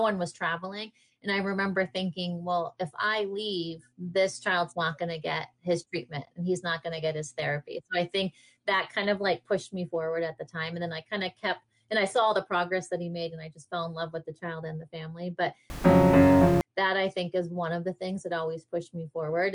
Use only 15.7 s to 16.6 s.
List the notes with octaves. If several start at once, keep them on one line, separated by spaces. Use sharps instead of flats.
F2 C#3 F#3
F#2 C#3
C#3 F3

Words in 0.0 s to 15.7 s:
one was traveling. And I remember thinking, well, if I leave, this child's not going to get his treatment and he's not going to get his therapy. So I think that kind of like pushed me forward at the time. And then I kind of kept, and I saw the progress that he made and I just fell in love with the child and the family. But